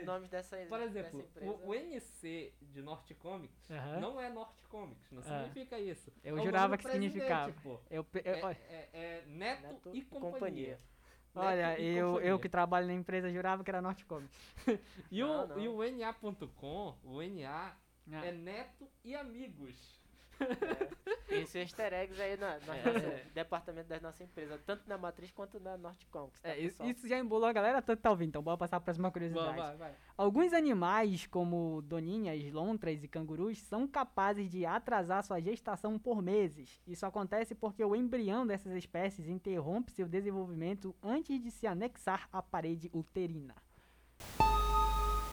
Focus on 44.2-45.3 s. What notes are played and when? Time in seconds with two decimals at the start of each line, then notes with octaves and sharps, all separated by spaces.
44.40 G1 G#4 A5 D#6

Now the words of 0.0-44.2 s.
nomes dessa, Por exemplo, empresa. o, o NC de Norte Comics Aham. não é Norte Comics, não Ah. significa isso. Eu É jurava que do significava. pô. Eu, pe- eu- É, é- é Neto, Neto e companhia. companhia. Olha, eu, eu que trabalho na empresa jurava que era Norte Comics. E o, Não, não. e o NA.com, o NA Ah. é Neto e Amigos. Esse easter eggs aí na, na É. departamento da nossa empresa, tanto na matriz quanto na. Tá, É, isso, isso já embolou a galera toda que tá ouvindo, então bora passar para a próxima curiosidade. Vai, vai, vai. Alguns animais, como doninhas, lontras e cangurus, são capazes de atrasar sua gestação por meses. Isso acontece porque o embrião dessas espécies interrompe seu desenvolvimento antes de se anexar à parede uterina.